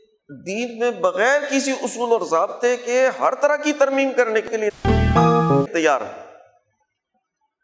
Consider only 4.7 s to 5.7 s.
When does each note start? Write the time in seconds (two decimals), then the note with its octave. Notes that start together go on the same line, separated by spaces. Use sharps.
4.85 D#1 A3 G4
5.16 E3 A#3 G#5 D6 D#6
5.50 C#3